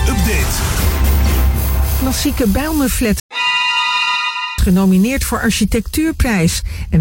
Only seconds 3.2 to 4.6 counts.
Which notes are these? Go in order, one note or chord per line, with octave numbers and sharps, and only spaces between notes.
A#5 B5 D#6 F6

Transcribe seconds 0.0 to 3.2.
Update. Klassieke Bijlmerflat